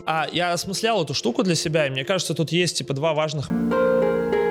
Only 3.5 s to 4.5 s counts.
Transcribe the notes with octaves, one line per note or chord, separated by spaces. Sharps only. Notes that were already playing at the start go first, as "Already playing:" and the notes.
Already playing: D2 D3 F3 A#3
A#4 C5
G#4 A#4
G#4 A#4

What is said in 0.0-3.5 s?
А я осмыслял эту штуку для себя, и мне кажется, тут есть, типа, два важных